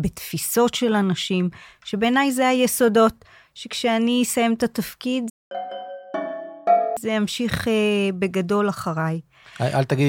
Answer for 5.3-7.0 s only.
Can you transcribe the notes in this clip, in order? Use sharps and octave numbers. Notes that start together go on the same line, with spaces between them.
C#5 F#5
C#5
D4 E4 D#5 E5 G#5 C#6
A4 B4 D5 E5 F5 G#5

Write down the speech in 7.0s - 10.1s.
זה ימשיך אה, בגדול אחריי. אל, אל תגידי